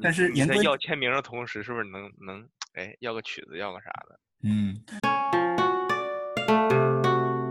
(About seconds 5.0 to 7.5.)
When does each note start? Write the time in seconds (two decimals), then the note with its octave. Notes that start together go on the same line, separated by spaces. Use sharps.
5.03 C#4
5.33 F3
5.58 F#4
5.89 D5
6.37 F5
6.48 A3
6.70 C3
7.04 F#4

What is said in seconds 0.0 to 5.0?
但是你在要签名的同时，是不是能能哎要个曲子，要个啥的？嗯，